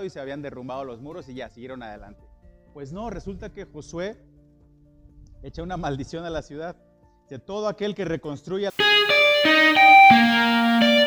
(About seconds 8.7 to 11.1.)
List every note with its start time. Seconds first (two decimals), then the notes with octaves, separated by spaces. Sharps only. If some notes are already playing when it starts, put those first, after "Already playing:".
8.80 G#4
9.10 D5
9.45 D#4
9.77 G5
10.11 A#3
10.82 D5